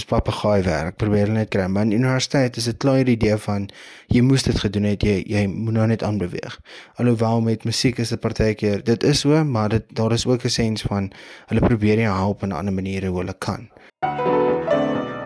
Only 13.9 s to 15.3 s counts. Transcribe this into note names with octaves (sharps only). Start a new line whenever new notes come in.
D2 F#5
B4
D3 F#3 B3
A4
E2
E5
D3 A3 C4 D5
B1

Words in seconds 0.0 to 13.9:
papegaai werk. Probeer net kry. Maar in universiteit is dit klaar die idee van jy moes dit gedoen het. Jy jy moet nou net aanbeweeg. Alhoewel met musiek is dit partykeer dit is so, maar dit daar is ook 'n sens van hulle probeer jou help in ander maniere hoe hulle kan.